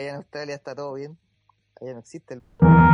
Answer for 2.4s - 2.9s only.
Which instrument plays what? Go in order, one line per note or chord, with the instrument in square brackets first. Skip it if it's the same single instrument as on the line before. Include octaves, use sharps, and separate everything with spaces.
[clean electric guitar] E2 [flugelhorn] A#4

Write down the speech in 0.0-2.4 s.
allá en Australia está todo bien. Allá no existe el